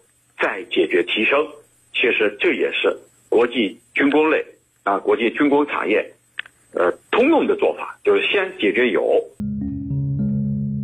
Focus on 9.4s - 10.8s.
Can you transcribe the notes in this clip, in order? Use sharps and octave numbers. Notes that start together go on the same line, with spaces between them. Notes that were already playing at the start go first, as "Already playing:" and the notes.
Already playing: G#3
C#4
C#3
G#3